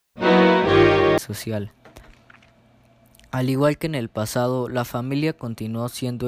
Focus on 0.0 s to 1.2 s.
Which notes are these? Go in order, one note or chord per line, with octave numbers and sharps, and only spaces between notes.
F#3 A#3 B3 D#4 E4 F#4
G1 D#3 F4 G4 C#5 D#5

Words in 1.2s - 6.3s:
social. Al igual que en el pasado, la familia continuó siendo